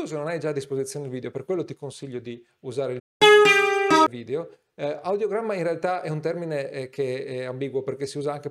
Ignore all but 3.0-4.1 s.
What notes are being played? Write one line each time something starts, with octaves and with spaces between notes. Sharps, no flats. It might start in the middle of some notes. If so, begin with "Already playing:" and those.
G#4
G4
D#4